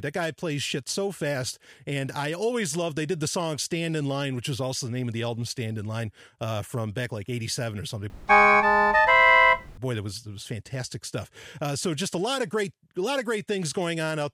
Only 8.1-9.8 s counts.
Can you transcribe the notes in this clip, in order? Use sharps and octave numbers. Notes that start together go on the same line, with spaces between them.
G#3 G5 G#5 C#6
G#3 A5
D#5 A5
C5 E5 B5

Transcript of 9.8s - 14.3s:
Boy, that was, that was fantastic stuff. Uh, so just a lot of great, a lot of great things going on out